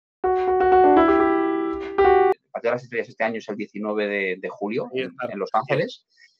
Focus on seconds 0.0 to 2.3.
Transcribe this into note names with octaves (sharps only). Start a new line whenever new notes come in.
F#4
F#4
F#4
F#4
D4
E4
G4
G4
G4
F#4